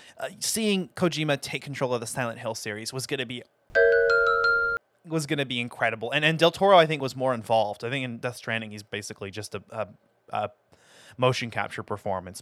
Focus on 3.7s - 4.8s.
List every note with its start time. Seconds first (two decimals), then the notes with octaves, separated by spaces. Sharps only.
3.75 A#4 C#5 E5 G6
3.92 F#6
4.10 F6
4.27 E6
4.44 F6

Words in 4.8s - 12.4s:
was going to be incredible. And and Del Toro, I think, was more involved. I think in Death Stranding, he's basically just a, a, a motion capture performance.